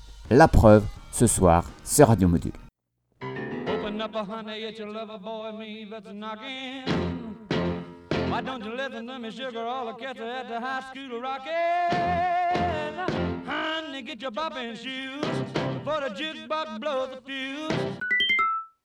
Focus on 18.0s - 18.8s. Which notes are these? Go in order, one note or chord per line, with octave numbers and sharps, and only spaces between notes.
F#6
B6
G7
C7
E6